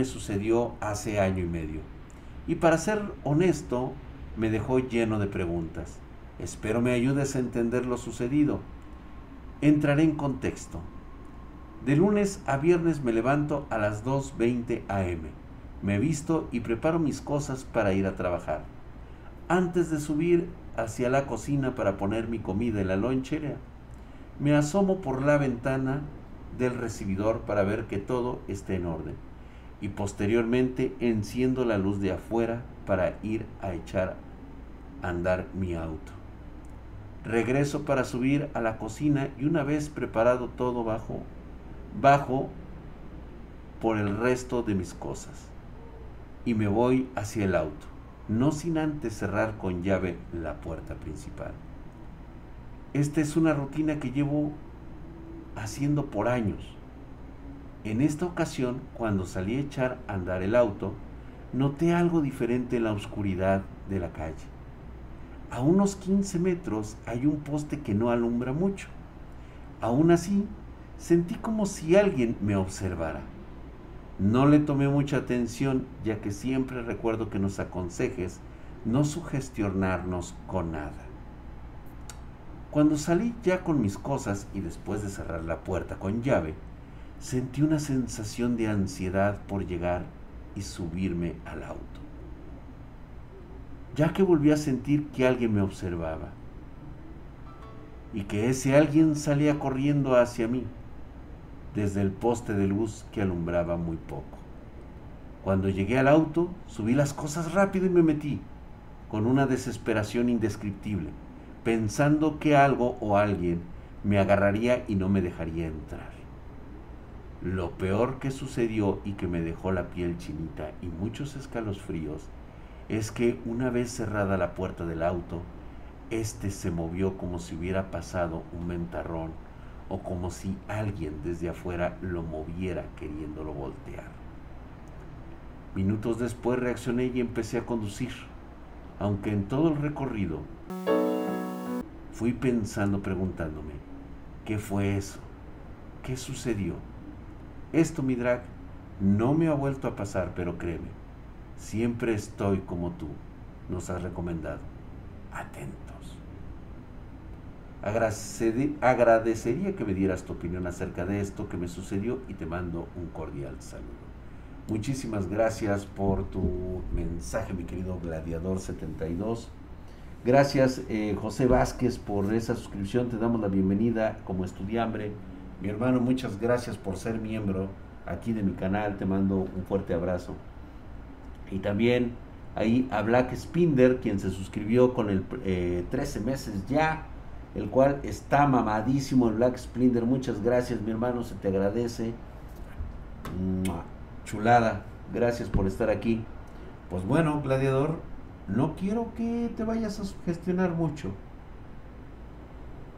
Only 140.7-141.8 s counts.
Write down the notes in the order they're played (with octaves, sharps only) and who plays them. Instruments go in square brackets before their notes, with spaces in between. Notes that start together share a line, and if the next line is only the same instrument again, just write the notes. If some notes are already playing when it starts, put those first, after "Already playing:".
Already playing: [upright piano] F#3
B3 D#4 A4 C#5
F#3
B3